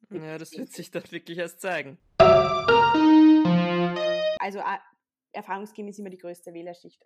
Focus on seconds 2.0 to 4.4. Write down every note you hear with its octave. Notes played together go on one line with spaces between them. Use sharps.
F#3 E5 D6
A#4 A#5
D#4
F3
D#5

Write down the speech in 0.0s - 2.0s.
Ja, das wird sich dann wirklich erst zeigen.